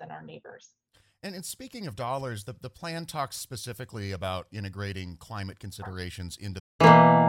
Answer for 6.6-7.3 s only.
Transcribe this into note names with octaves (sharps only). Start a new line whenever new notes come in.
B2 E3 A#3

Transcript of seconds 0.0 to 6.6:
and our neighbors. And, and speaking of dollars, the, the plan talks specifically about integrating climate considerations into